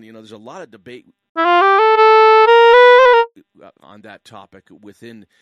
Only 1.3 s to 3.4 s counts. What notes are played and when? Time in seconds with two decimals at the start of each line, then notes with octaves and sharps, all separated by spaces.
1.37 E4
1.45 F4
1.62 G4
1.79 A4
1.97 A4
2.47 A#4
2.73 B4
2.99 C5
3.06 B4
3.13 A#4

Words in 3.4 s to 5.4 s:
uh, on that topic within